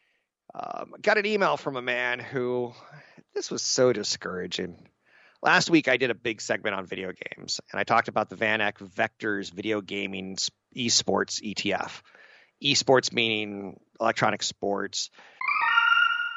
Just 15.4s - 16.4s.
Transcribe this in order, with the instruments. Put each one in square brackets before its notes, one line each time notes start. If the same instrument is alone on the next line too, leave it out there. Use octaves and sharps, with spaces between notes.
[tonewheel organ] C6
D6
D#6
A#5
F6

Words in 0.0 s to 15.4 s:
Um, got an email from a man who this was so discouraging. Last week I did a big segment on video games, and I talked about the VanEck Vectors Video Gaming Esports ETF esports meaning electronic sports.